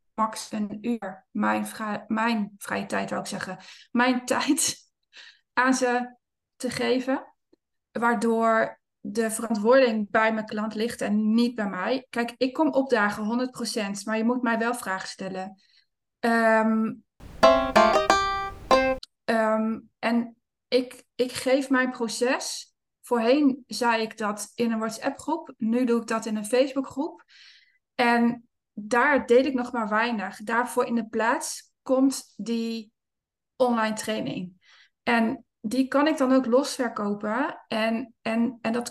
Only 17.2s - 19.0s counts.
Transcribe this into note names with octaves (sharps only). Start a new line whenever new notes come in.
C4 C#4 E5
G#3 A3 F4 G4
G4 D#5
G4
C4 C5